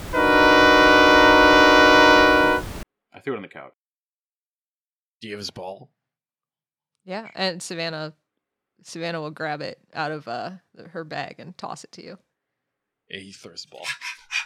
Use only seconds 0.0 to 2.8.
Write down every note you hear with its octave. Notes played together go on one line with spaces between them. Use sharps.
D4 D#4 F#4 A#4 B4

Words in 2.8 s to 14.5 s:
I threw it on the couch. Do you have his ball? Yeah, and Savannah Savannah will grab it out of uh her bag and toss it to you. Yeah, he throws the ball.